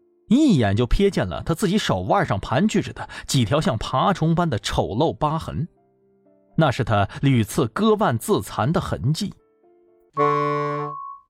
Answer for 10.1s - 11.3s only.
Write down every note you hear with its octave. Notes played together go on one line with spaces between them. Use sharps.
D3 C6 C#6